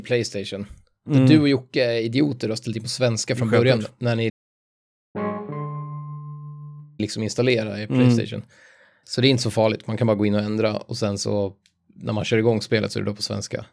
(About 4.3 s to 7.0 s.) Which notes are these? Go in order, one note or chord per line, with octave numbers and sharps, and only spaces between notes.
G#2 F#3 G#3 G#5 C6 C#6
D3 C6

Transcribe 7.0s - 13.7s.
liksom installerar Mm. i Playstation. Så det är inte så farligt, man kan bara gå in och ändra och sen så när man kör igång spelet så är det då på svenska.